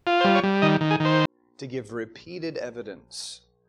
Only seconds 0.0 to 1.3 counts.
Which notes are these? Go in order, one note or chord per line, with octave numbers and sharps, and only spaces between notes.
F4
C5
G3
C#5
G3
D#3 D#5
D#3
G#4
D#3 C5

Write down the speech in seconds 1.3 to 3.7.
to give repeated evidence,